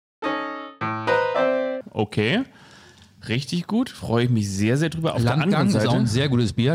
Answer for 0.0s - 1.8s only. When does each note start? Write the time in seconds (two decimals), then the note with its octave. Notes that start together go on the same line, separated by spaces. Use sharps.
0.22 C#4 D#4 A4
0.81 A2
1.07 B4 C5 D#5 A#5
1.34 C4 C5 D5 E5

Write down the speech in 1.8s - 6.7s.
Okay. Richtig gut. Freue ich mich sehr, sehr drüber. Auf der Landgang anderen ist Seite. auch ein sehr gutes Bier.